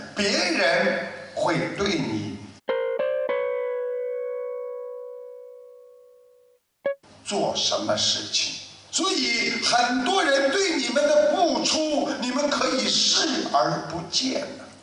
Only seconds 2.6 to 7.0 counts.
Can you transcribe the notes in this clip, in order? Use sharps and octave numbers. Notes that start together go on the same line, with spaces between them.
A#4 C5
C5 D5
B4 C#5
C#5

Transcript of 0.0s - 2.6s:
别人会对你